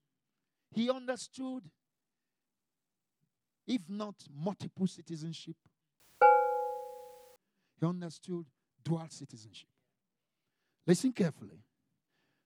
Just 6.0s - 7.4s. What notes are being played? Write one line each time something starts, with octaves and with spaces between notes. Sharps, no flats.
B4 C5 G#5